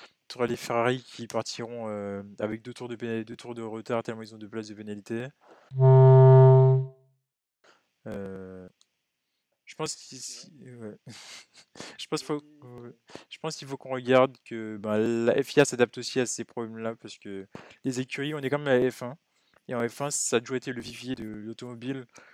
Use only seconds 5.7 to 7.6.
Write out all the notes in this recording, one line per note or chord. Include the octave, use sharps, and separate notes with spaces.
C3